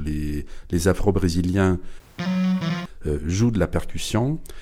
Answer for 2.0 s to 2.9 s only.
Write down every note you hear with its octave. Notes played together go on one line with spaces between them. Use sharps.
F3
F#3
E3
F3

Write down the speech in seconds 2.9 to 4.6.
euh, jouent de la percussion